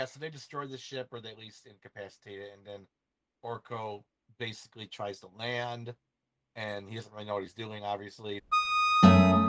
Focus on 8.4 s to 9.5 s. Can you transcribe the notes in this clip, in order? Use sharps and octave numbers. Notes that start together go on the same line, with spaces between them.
D#6
F#2 A3 E5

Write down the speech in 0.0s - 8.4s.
So they destroy the ship, or they at least incapacitate it, and then Orko basically tries to land, and he doesn't really know what he's doing, obviously.